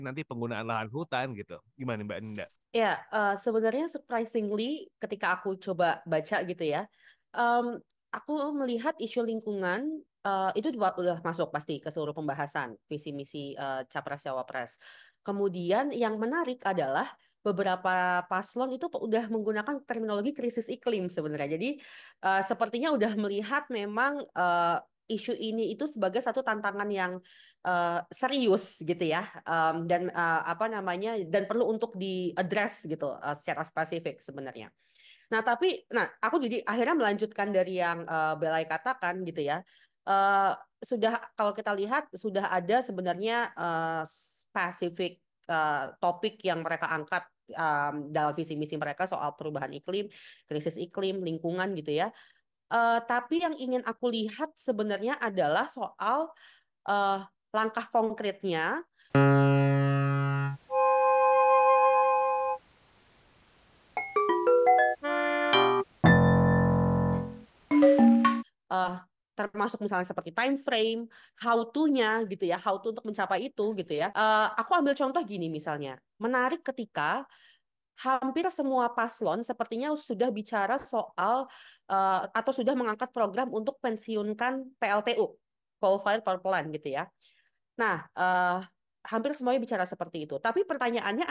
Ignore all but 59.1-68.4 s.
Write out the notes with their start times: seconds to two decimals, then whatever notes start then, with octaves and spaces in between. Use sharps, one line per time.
59.15 C#3
60.70 C5 G#5 C6
63.97 G5
64.16 G#4
64.29 F4
64.47 B4
64.67 F#5
64.78 D#5
65.04 D4 F4
65.53 B2 G4 G5
66.04 F1 A6
67.71 D4
67.82 C#5
67.99 A#3
68.25 C#6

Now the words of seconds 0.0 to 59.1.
nanti penggunaan lahan hutan gitu. Gimana Mbak Ninda? Ya, yeah, uh, sebenarnya surprisingly ketika aku coba baca gitu ya, um, aku melihat isu lingkungan uh, itu udah masuk pasti ke seluruh pembahasan visi misi uh, capres cawapres. Kemudian yang menarik adalah beberapa paslon itu udah menggunakan terminologi krisis iklim sebenarnya. Jadi uh, sepertinya udah melihat memang uh, isu ini itu sebagai satu tantangan yang uh, serius gitu ya um, dan uh, apa namanya dan perlu untuk diadres gitu uh, secara spesifik sebenarnya. Nah tapi, nah aku jadi akhirnya melanjutkan dari yang uh, Belai katakan gitu ya. Uh, sudah kalau kita lihat sudah ada sebenarnya uh, spesifik uh, topik yang mereka angkat um, dalam visi misi mereka soal perubahan iklim, krisis iklim, lingkungan gitu ya. Uh, tapi yang ingin aku lihat sebenarnya adalah soal uh, langkah konkretnya,